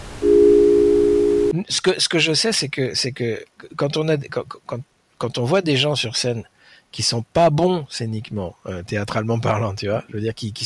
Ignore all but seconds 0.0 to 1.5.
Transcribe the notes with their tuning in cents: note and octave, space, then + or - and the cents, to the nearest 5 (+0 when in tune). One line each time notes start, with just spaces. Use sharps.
D4 +0 F4 +0 G#4 -10